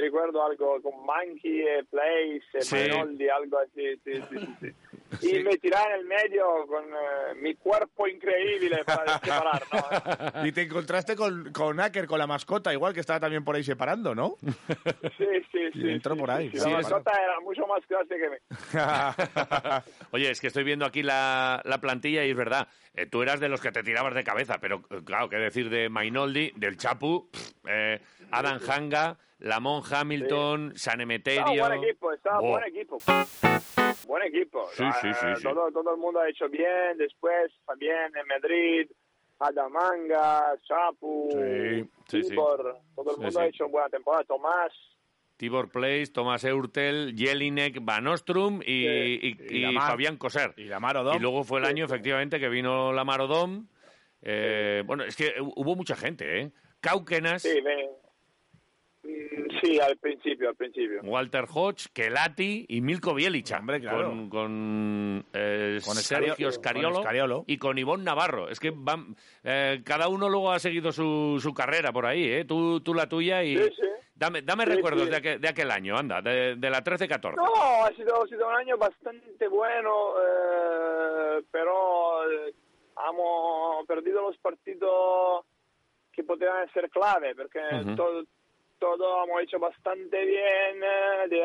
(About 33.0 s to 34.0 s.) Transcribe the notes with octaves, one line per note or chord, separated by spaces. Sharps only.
F#3 C#4 G#4
A2 E3 B3 F#4 A4
G#3 B3 F#4 A4